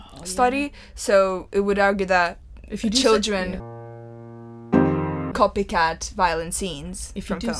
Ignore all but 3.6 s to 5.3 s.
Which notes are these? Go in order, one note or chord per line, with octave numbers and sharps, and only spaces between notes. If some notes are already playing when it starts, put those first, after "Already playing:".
Already playing: A#2
F2 D#3 C4 G4